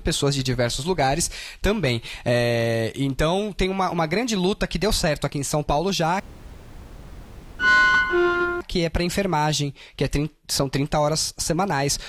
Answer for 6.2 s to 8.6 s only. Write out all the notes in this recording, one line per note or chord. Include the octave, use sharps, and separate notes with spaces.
C6 F#6
F4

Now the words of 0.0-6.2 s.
pessoas de diversos lugares também. É, então tem uma, uma grande luta que deu certo aqui em São Paulo já,